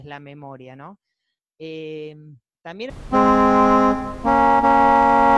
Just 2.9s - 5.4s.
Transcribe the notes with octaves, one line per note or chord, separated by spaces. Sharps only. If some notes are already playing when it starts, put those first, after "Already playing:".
G#3 C4
A#3 C#4
A#3 C#4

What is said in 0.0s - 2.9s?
la memoria. ¿no? Em, también